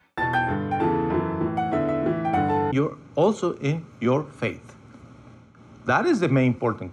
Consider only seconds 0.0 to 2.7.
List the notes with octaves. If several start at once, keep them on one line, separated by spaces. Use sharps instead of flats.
E2 B2 A5 A6
G5 G6
G2 D3
G5
E2 C#3 E3 A4 A5
F#2 E3
A2 E3
F#5
E2 D3 E5
E5
A2 E3
G5
G2 D3 F#5
A4 A5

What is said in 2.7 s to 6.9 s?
your also in your faith. That is the main important